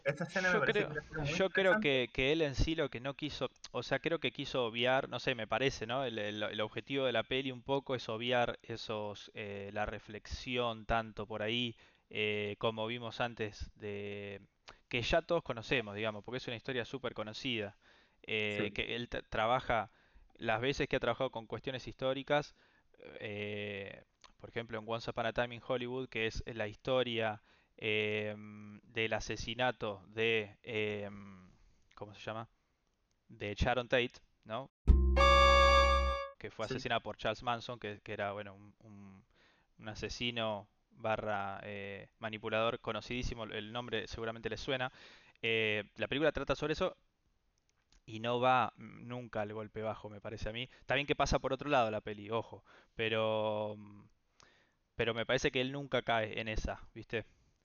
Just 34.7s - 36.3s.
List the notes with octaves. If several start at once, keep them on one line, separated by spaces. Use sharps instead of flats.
C2 F4
C#5 D6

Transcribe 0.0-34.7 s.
Esta escena yo me creo, que Yo creo que, él en sí lo que no quiso, o sea, creo que quiso obviar, no sé, me parece, ¿no? El, objetivo de la peli un poco es obviar esos, eh, la reflexión tanto por ahí eh, como vimos antes de que ya todos conocemos, digamos, porque es una historia súper conocida. Eh, que él trabaja las veces que ha trabajado con cuestiones históricas. Eh, por ejemplo, en Once Upon a Time in Hollywood, que es la historia em, del asesinato de, em, ¿cómo se llama? De Sharon Tate, ¿no?